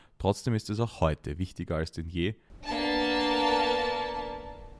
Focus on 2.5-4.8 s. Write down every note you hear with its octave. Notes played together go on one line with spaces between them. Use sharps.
A#3 B3 D4 A5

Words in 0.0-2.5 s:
Trotzdem ist es auch heute wichtiger als denn je,